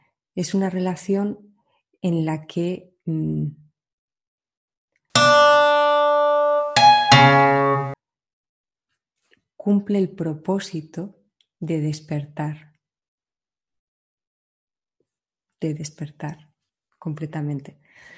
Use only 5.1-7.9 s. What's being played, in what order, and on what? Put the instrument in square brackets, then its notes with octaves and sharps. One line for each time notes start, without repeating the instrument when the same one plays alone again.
[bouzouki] D4
G#5
C#3